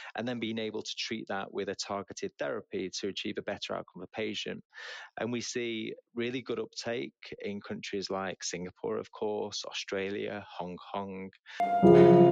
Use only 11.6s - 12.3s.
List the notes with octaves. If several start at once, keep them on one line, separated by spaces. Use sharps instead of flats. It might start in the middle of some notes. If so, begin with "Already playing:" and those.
Already playing: F5
F#2 C#3 F3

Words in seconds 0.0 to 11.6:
and then being able to treat that with a targeted therapy to achieve a better outcome for patient. And we see really good uptake in countries like Singapore, of course, Australia, Hong Kong,